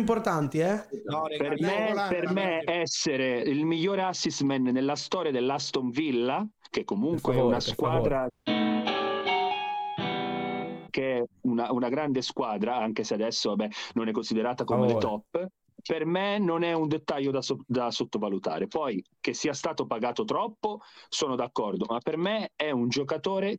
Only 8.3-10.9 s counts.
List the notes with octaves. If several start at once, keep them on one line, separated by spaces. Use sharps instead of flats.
A3 B3 D#4
G4 A4 C#5 D5 G5 G#5
G4 F#5 G5 A#5
G#5
E3 G3 B3